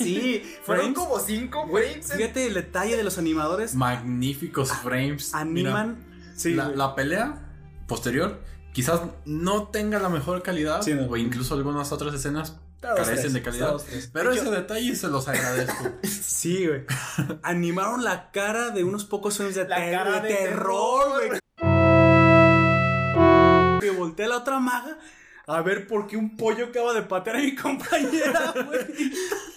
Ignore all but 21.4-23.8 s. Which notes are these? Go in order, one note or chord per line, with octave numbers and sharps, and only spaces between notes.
F#2 C3 F#3 E4 E5
F2 E4 F#4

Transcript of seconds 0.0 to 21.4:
Sí, fueron Frames. como cinco frames. fíjate el detalle de los animadores. Magníficos frames. Animan. Mira, sí, la, güey. la pelea posterior quizás no tenga la mejor calidad Sí, no. o incluso algunas otras escenas Está dos, carecen tres, de calidad. Pero De ese detalle se los agradezco. Sí, güey. Animaron la cara de unos pocos frames de, La ter- cara de de terror, güey.